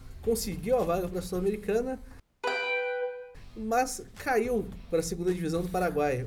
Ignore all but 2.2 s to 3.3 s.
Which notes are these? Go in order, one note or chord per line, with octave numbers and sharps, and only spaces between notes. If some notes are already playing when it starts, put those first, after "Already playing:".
B4 G5